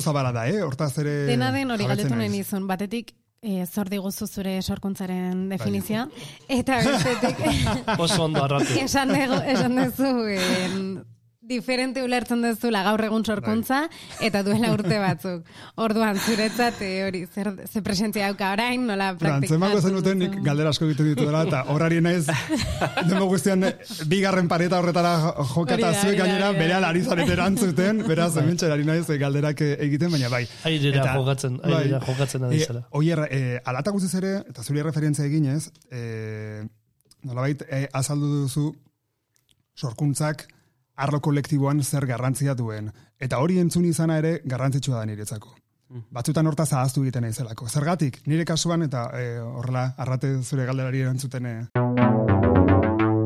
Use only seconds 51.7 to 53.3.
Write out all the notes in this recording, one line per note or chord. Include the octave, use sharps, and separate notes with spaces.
B2
B2
A2
G2
E2
F#2
G2
A2
A2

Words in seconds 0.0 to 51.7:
zabala da, eh? Hortaz ere... Dena den hori galdetu nahi nizun, batetik, e, zor diguzu zure sorkuntzaren Bai. definizioa, eta bestetik, Oso ondo arratu. esan, dugu, esan duzu, en, diferente ulertzen duzula gaur egun sorkuntza, eta duela urte batzuk. Orduan, zuretzat, e, hori, zer, ze presentzia dauka orain, nola Antzemango praktikatzen zenuten nik galdera asko ditu ditu dela, eta horari naiz, demo guztian, bigarren pareta horretara jokata zuek gainera, bere alari zarete erantzuten, beraz, hemen txerari naiz eh, galderak eh, egiten, baina bai. Airera Eta- jokatzen- airera jokatzen ari zara. Eh, Oier, eh, alata guztiz ere, eta zuri referentzia eginez, eh, nolabait, eh, azaldu duzu, sorkuntzak arlo kolektiboan zer garrantzia duen. Eta hori entzun izana ere garrantzitsua da niretzako. Batzutan hortaz ahaztu egiten naizelako. Zergatik, nire kasuan, eta e, horrela, arrate zure galderari erantzuten e,